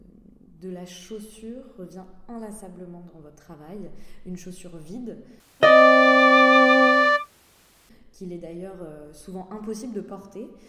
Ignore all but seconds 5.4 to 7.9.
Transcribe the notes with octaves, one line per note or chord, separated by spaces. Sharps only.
C4 D5 D#5 D6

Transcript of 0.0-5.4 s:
de la chaussure revient inlassablement dans votre travail, une chaussure vide